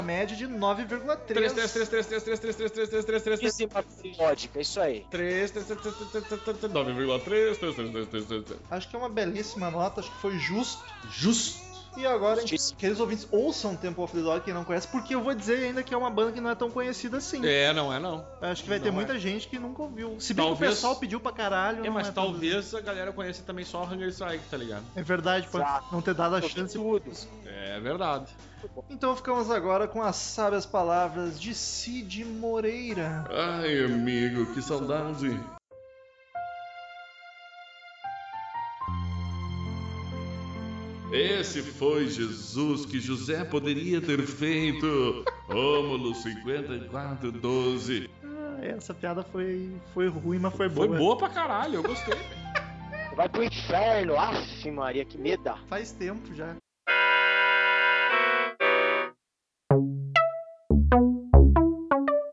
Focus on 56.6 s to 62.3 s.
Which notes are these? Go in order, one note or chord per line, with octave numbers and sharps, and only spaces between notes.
G3 D#4 B4 C#5 F5
A#3 B3 F#4 C5 E5
B2 E3 D#4 G4 C#5
C#3
E5
D2
B3
C#2
E4
C#4
D5